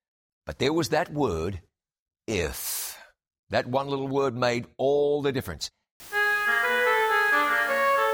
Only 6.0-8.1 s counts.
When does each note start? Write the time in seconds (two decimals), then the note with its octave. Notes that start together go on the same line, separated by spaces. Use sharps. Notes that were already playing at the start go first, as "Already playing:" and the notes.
6.13 G#4
6.48 A#3
6.64 B4
6.86 A4
7.10 G#4
7.32 D4
7.48 A#3
7.69 C#5
7.98 A4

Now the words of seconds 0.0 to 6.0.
But there was that word, if. That one little word made all the difference.